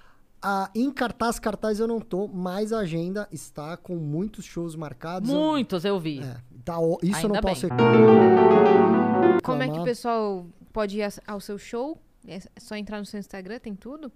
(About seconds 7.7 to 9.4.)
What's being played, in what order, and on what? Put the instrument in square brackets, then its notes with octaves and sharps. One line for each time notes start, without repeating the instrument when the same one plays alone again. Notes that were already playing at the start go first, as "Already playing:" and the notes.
Already playing: [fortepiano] B2
A2 A#4
A2 A4
G4
F#3
F#4
A3 G4
F#3 G#4
G4
A2
B3
F#3
F4